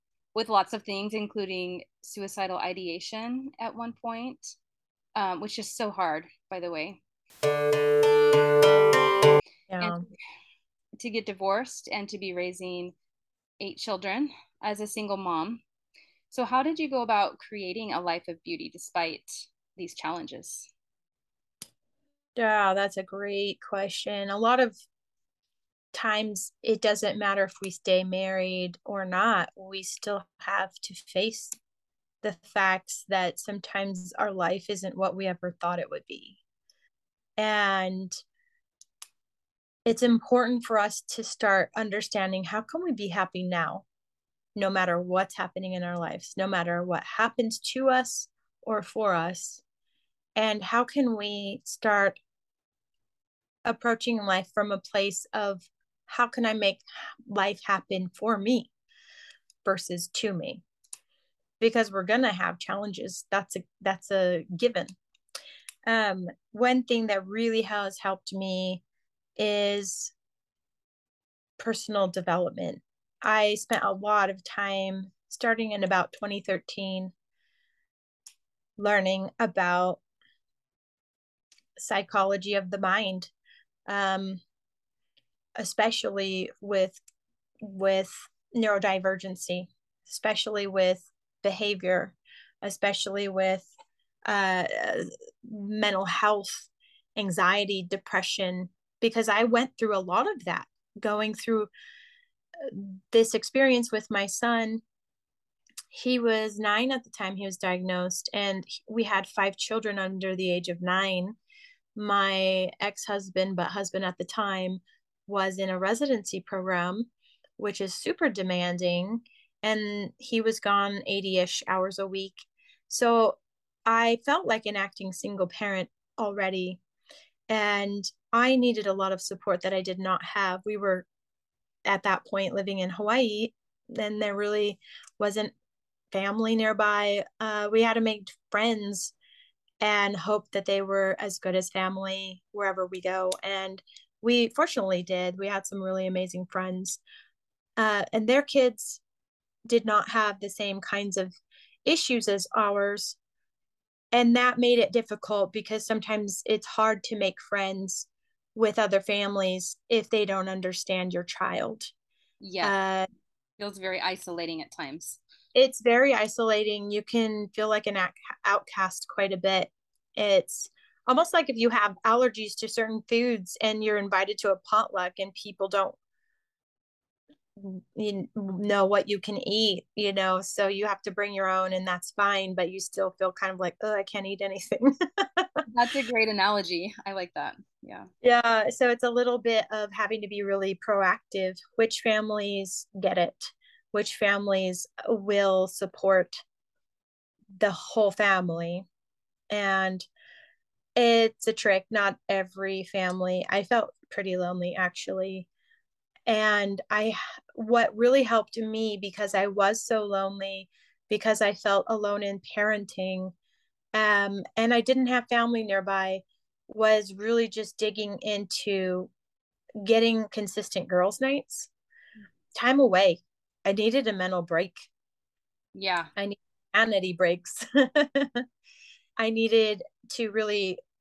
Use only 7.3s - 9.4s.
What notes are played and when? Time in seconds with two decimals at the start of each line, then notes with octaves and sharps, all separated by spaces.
7.43 D3
7.73 D3
8.03 D4
8.33 D3
8.63 G3
8.93 C4
9.23 D3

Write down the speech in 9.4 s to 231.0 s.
Yeah. And to get divorced and to be raising eight children as a single mom. So, how did you go about creating a life of beauty despite these challenges? Yeah, that's a great question. A lot of times it doesn't matter if we stay married or not, we still have to face the facts that sometimes our life isn't what we ever thought it would be. And it's important for us to start understanding how can we be happy now no matter what's happening in our lives, no matter what happens to us or for us. And how can we start approaching life from a place of how can I make life happen for me versus to me? Because we're gonna have challenges. That's a that's a given. Um, one thing that really has helped me is personal development I spent a lot of time starting in about 2013 learning about psychology of the mind um, especially with with neurodivergency especially with behavior especially with uh, mental health anxiety depression because i went through a lot of that going through this experience with my son he was nine at the time he was diagnosed, and we had five children under the age of nine. My ex husband, but husband at the time, was in a residency program, which is super demanding. And he was gone 80 ish hours a week. So I felt like an acting single parent already. And I needed a lot of support that I did not have. We were at that point living in Hawaii, then there really wasn't family nearby. Uh, we had to make friends and hope that they were as good as family wherever we go. And we fortunately did. We had some really amazing friends. Uh, and their kids did not have the same kinds of issues as ours. And that made it difficult because sometimes it's hard to make friends with other families if they don't understand your child. Yeah. Uh, feels very isolating at times. It's very isolating. You can feel like an outcast quite a bit. It's almost like if you have allergies to certain foods and you're invited to a potluck and people don't you know what you can eat you know so you have to bring your own and that's fine but you still feel kind of like oh i can't eat anything that's a great analogy. I like that. Yeah. Yeah so it's a little bit of having to be really proactive. Which families get it? Which families will support the whole family? And it's a trick. Not every family. I felt pretty lonely actually. And i what really helped me because i was so lonely because i felt alone in parenting um, and i didn't have family nearby was really just digging into getting consistent girls nights. Time away. I needed a mental break. Yeah. I need sanity breaks. I needed to really